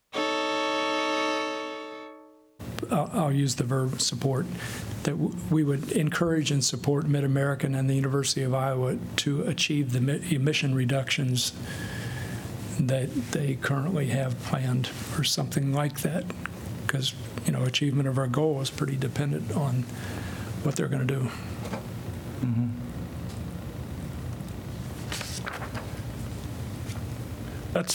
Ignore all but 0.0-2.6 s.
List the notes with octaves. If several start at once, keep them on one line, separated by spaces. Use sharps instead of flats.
D#4 A4 C#5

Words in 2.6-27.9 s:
I'll use the verb support, that we would encourage and support Mid-American and the University of Iowa to achieve the mi- emission reductions that they currently have planned, or something like that. Because, you know, achievement of our goal is pretty dependent on what they're going to do. Mm-hmm. That's